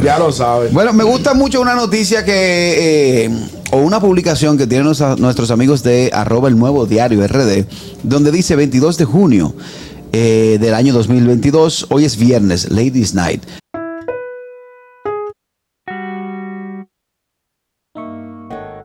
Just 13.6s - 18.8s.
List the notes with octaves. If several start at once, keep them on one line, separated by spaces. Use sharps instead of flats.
E4
B4
G#4
G3 F#4
G2 A#3 D#4 E5 C#6
G#1 D#3 A4 C#5 F#5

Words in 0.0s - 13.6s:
Ya lo sabe. Bueno, me gusta mucho una noticia que, eh, o una publicación que tienen nuestra- nuestros amigos de arroba el nuevo diario RD, donde dice 22 de junio eh, del año 2022, hoy es viernes, Ladies Night.